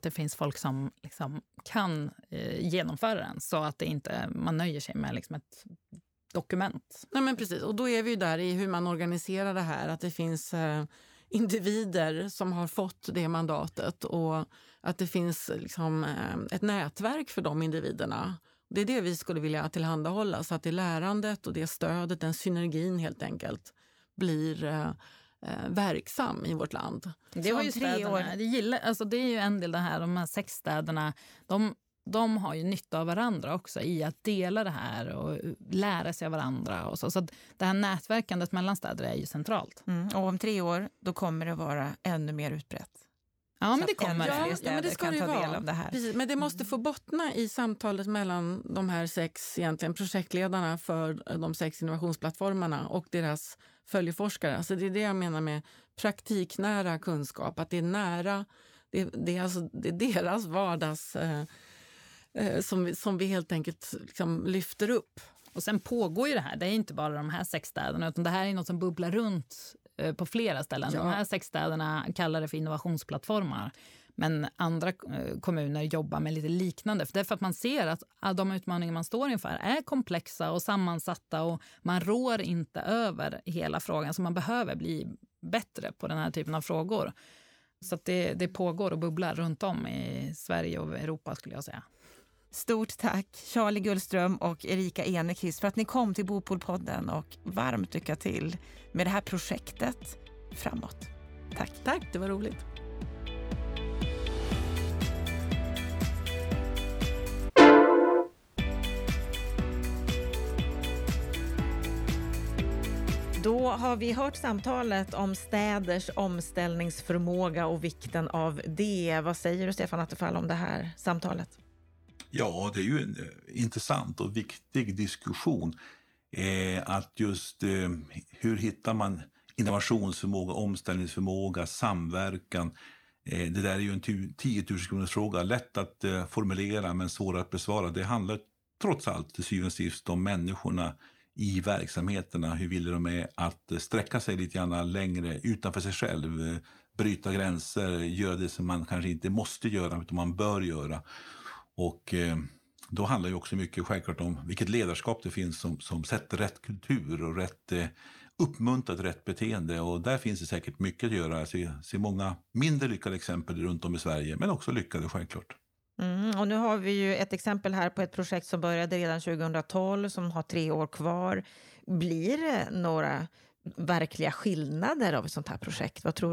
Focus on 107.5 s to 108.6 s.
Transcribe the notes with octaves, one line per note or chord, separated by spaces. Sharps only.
D4 E4 F4 A4 B4 C5